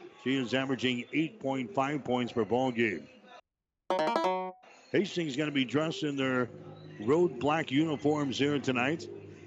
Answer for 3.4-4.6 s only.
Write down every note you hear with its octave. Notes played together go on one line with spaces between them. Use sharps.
F#3
D#3
A#3
E4
F#3